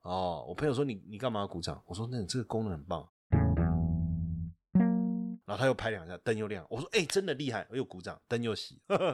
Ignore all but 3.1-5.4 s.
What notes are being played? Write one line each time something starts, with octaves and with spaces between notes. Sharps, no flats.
E1 E2 A2 C#3
F#1 E2
F#3 A#3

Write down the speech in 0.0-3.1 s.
哦，我朋友说你你干嘛要鼓掌？我说那这个功能很棒。